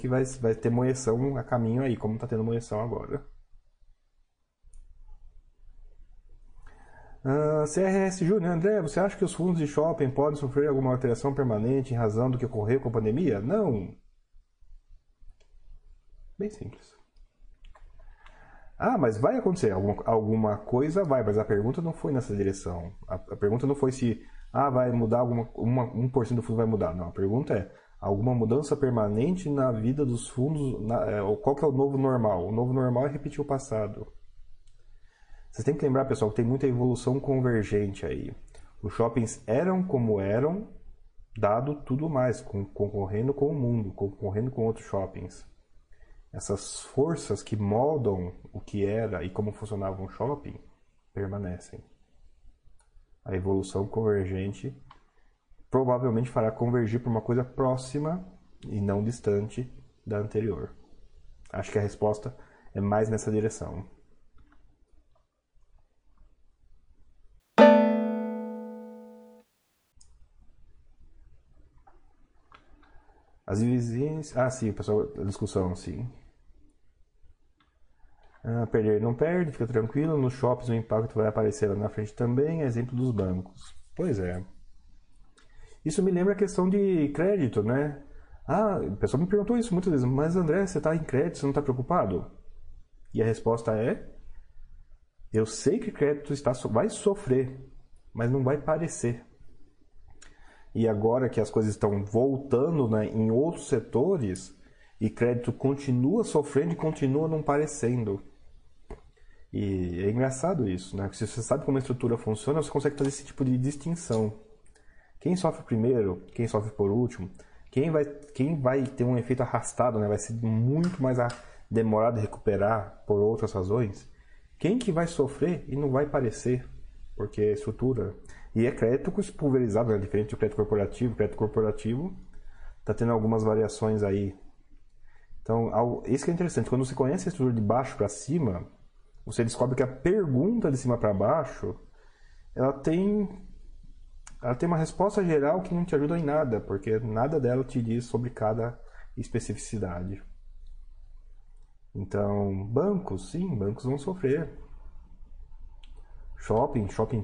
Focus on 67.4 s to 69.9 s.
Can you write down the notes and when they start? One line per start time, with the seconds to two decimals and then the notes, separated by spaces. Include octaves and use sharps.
67.58 A3 B3 D5